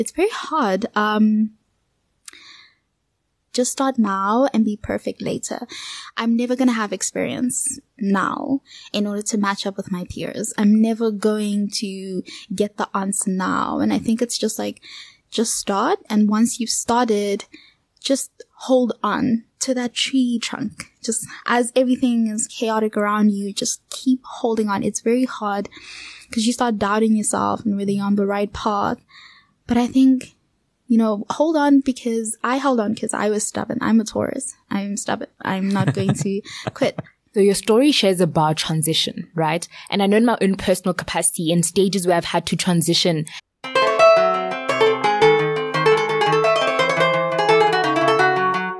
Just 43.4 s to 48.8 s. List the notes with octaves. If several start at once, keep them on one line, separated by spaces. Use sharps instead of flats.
C4
C5
A3
C#5
A3 E5
F#3
C4
C4
C3 C#5
A4
C4
G#3 G#4
D#3 A4
D#3
C4
D#3 C5
A4
G#3
A4
D#3 A4
G#4
D#3
A4
A3 E5
D#5
C4
C#5
E3 C5
C#5
E3 C5
E3
E3
G#4
E3 A4
G#4
E3
F#4
C#3 D#4
E4
C#3
A4
C#3 F#4
F#3
F#3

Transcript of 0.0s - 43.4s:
It's very hard. Um, just start now and be perfect later. I'm never going to have experience now in order to match up with my peers. I'm never going to get the answer now. And I think it's just like, just start. And once you've started, just hold on to that tree trunk. Just as everything is chaotic around you, just keep holding on. It's very hard because you start doubting yourself and whether you're on the right path. But I think you know, hold on because I held on because I was stubborn. I'm a Taurus. I'm stubborn. I'm not going to quit. So your story shares about transition, right? And I know in my own personal capacity in stages where I've had to transition